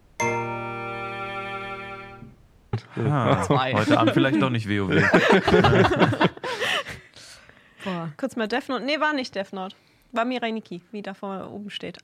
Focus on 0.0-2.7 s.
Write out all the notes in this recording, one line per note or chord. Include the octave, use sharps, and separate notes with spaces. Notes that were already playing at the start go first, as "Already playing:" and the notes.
A#2 G3 A#4 D#5 A#5 C#6 C7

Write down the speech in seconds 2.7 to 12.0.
äh, Ah, Zwei. heute Abend vielleicht doch nicht WoW. Boah. Kurz mal Death Note. Nee, war nicht Death Note. War Mirai Nikki, wie da vorne oben steht.